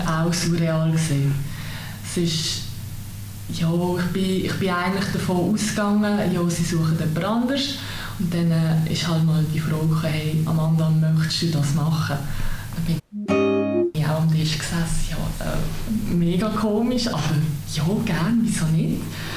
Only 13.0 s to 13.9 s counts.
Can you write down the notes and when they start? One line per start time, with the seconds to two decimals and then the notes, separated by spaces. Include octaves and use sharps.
13.13 G#3
13.28 G#2 C#4 G4 D#5
13.73 F4